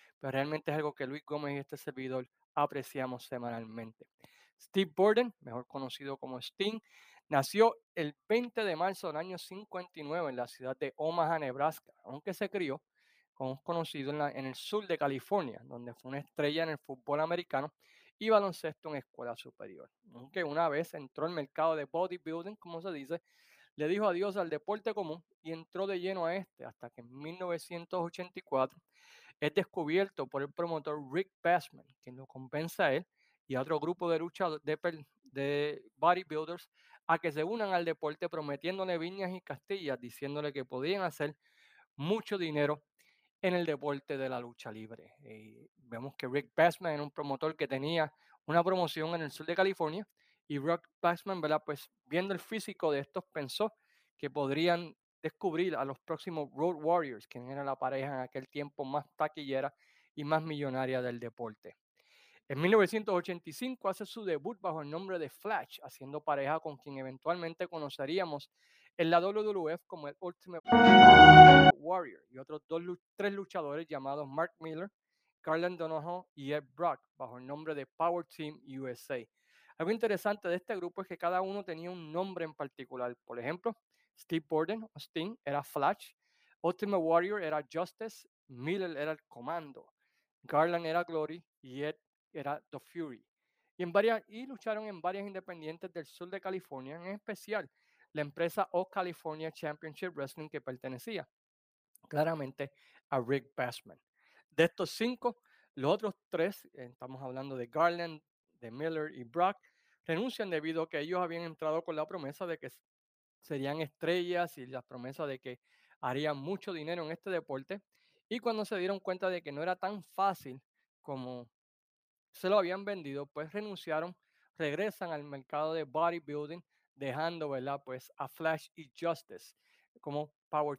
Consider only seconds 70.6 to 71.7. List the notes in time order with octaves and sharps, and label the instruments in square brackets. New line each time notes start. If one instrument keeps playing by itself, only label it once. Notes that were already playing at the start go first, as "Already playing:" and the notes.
[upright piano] A#3 [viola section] F#5
[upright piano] F#3
D#2
D#3
F#4
C#4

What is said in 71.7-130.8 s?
Warrior y otros tres luchadores llamados Mark Miller, Garland Donoho y Ed Brock bajo el nombre de Power Team USA. Algo interesante de este grupo es que cada uno tenía un nombre en particular. Por ejemplo, Steve Borden o era Flash, Ultimate Warrior era Justice, Miller era el Comando, Garland era Glory y Ed era The Fury en varias, y lucharon en varias independientes del sur de California, en especial la empresa All California Championship Wrestling que pertenecía claramente a Rick Bassman. De estos cinco, los otros tres, eh, estamos hablando de Garland, de Miller y Brock, renuncian debido a que ellos habían entrado con la promesa de que serían estrellas y la promesa de que harían mucho dinero en este deporte. Y cuando se dieron cuenta de que no era tan fácil como se lo habían vendido, pues renunciaron, regresan al mercado de bodybuilding, dejando, ¿verdad? Pues a Flash y Justice como Power